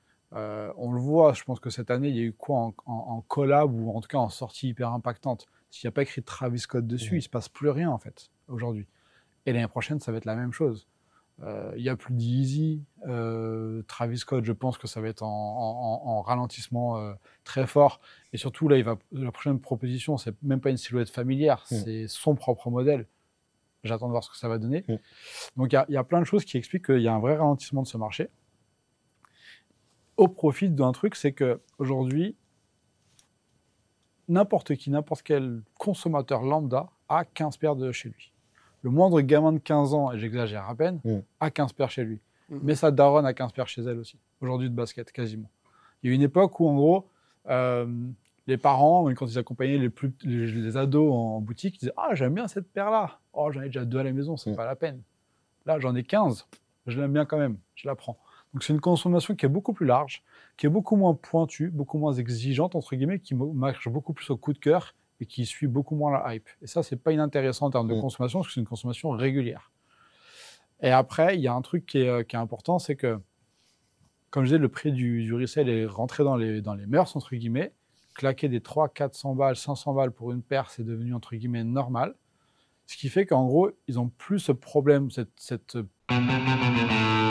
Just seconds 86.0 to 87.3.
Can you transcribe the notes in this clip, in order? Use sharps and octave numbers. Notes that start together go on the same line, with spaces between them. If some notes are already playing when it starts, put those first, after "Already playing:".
B2
C3
C3
B2
A#2
A2